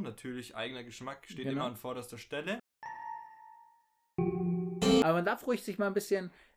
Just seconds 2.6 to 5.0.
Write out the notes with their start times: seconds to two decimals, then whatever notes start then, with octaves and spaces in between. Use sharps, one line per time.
2.83 A5 A#5
4.18 F3 F#4 G4
4.82 G3 A#3 C4 A4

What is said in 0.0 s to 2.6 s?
Natürlich eigener Geschmack steht Genau. immer an vorderster Stelle.